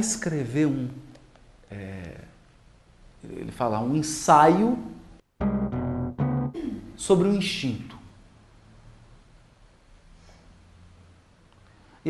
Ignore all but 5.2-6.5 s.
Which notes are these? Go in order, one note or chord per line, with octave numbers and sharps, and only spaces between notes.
C2 G3 G#3
F1 B2
D2 C#3 G#3 B3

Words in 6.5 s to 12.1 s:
sobre o instinto. E